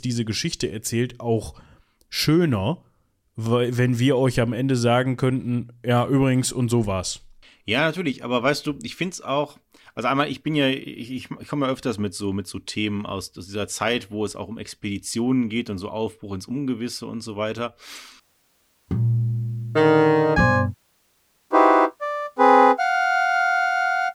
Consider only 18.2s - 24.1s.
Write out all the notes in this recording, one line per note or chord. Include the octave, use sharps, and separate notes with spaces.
A#2 G#3
D3 D#3
G2 B2 C5 D5 G#5
D#4 E4 F#4 G4 B4 C5
D5
C4 G#4 B4
F5 F#5 F6